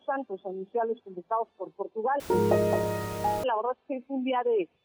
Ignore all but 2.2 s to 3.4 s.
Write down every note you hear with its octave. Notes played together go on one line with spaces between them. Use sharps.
G#2 F3 G#3 A#4
D#5
D#5
G#5